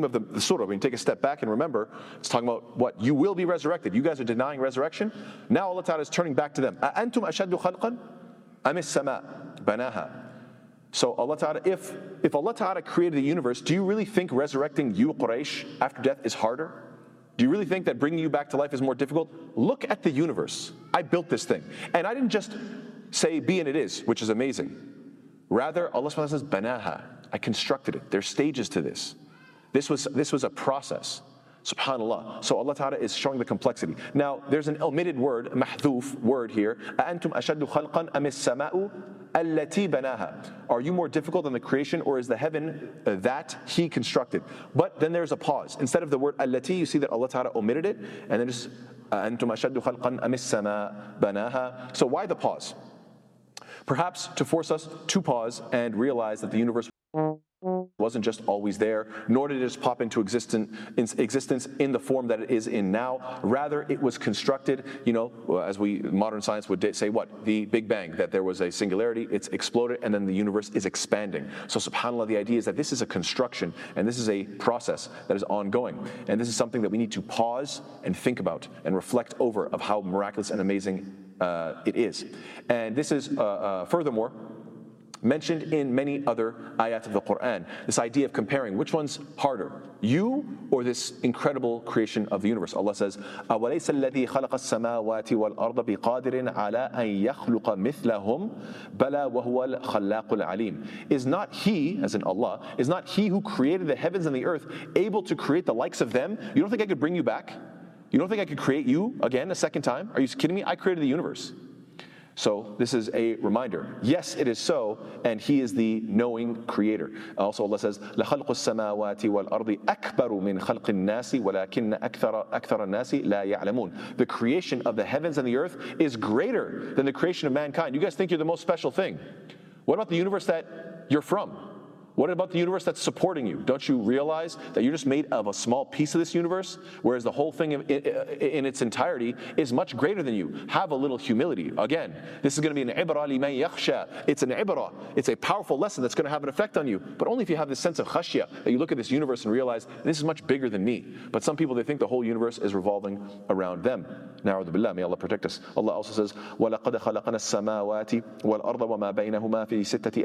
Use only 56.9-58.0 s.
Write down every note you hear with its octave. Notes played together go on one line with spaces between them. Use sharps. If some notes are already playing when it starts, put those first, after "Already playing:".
D#3
F#3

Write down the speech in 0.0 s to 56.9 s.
of the, the surah. When you take a step back and remember, it's talking about what? You will be resurrected. You guys are denying resurrection. Now Allah Ta'ala is turning back to them. أَأَنْتُمْ أَشَدُّ خَلْقًا أَمِ السَّمَاء بَنَاهَا so Allah Ta'ala, if, if Allah Ta'ala created the universe, do you really think resurrecting you, Quraysh, after death is harder? Do you really think that bringing you back to life is more difficult? Look at the universe. I built this thing. And I didn't just say be and it is, which is amazing. Rather, Allah says, banaha. I constructed it. There's stages to this. This was, this was a process. Subhanallah. So Allah Ta'ala is showing the complexity. Now, there's an omitted word, mahdhuf word here. أَأَنْتُمْ أَشَدُّ خَلْقًا أَمِ السَّمَاءُ الَّتِي بَنَاهَا Are you more difficult than the creation or is the heaven uh, that He constructed? But then there's a pause. Instead of the word allati, you see that Allah Ta'ala omitted it and then just أَأَنْتُمْ أَشَدُّ خَلْقًا أَمِ السَّمَاء بَنَاهَا So why the pause? Perhaps to force us to pause and realize that the universe